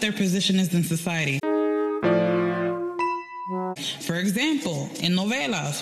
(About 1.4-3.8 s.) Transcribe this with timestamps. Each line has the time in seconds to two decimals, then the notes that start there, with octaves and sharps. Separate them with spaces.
1.43 D#4 G#4
2.02 A2 F3 F4 D5
2.99 B5 E7
3.47 F#3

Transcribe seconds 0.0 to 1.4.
their position is in society.